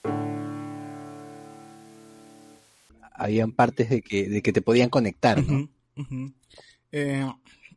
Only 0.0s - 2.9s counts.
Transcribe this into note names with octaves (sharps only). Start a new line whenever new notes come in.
A2 D3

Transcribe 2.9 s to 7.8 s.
habían partes de que, de que te podían conectar, ¿no? eh,